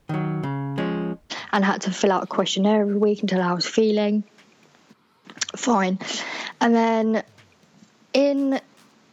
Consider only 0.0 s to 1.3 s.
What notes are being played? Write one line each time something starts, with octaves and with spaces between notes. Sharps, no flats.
D#3 F#3
C#3
F3 G#3 C#4